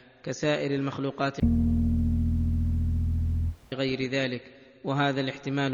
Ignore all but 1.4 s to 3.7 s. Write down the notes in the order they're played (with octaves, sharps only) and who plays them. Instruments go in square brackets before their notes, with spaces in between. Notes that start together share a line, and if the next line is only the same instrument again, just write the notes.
[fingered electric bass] E1 A#3